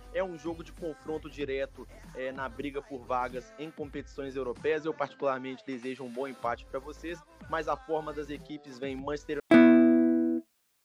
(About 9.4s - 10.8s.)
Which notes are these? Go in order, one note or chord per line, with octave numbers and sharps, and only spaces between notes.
B3 E4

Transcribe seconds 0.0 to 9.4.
É um jogo de confronto direto é, na briga por vagas em competições europeias. Eu, particularmente, desejo um bom empate para vocês, mas a forma das equipes vem Manchester